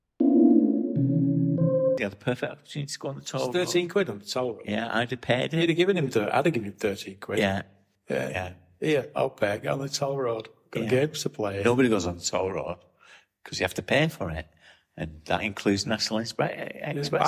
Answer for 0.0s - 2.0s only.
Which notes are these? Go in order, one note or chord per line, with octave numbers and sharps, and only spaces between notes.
A#3 B3 C#4 D4 E4 F4
A3 C#4
C3 D#3 E3 C#4
C5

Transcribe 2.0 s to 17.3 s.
He had a perfect opportunity to go on the toll It's road. 13 quid on the toll road. Yeah, I'd have paid You'd have given him, thir- I'd have given him 13 quid. Yeah. Yeah. Yeah. Yeah, I'll pay. Get on the toll road. Got Yeah. games to play. Nobody goes on the toll road because you have to pay for it. And that includes National Expre- Express.